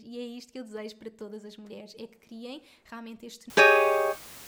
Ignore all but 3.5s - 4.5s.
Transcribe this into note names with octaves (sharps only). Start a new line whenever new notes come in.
G4 G#4 C#5 D#5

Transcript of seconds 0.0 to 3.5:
E é isto que eu desejo para todas as mulheres: é que criem realmente este